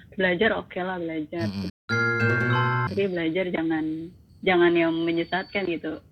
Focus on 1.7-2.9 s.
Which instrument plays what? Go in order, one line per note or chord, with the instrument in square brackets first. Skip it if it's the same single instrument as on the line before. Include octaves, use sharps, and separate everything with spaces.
[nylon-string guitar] A#2 [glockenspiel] F6 G#6 C7
[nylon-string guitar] A#2 [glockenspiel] G6 C7 E7
[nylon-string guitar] B2
B2
[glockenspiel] A5 C6 E6